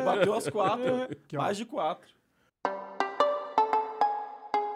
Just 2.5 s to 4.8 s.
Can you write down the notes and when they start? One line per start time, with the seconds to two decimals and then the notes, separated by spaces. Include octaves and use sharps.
2.65 G3
3.00 G4
3.20 D5
3.58 A4
3.73 A4
4.01 G#5
4.54 G#4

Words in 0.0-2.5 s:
bateu as quatro. ó. Mais de quatro.